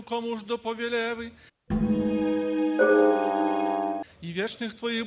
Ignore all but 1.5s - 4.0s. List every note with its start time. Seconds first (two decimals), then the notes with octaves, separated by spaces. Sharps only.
1.70 G#3 A3 D#4 B4 G#5
2.79 G2 G#4 C5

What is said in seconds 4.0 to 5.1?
и вечных Твоих